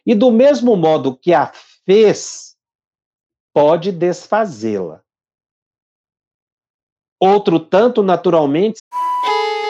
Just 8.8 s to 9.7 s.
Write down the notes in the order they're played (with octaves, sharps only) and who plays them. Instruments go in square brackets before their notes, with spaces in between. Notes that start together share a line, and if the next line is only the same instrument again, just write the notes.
[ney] B5
[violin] G#4 A4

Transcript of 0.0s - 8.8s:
e do mesmo modo que a fez, pode desfazê-la. Outro tanto, naturalmente,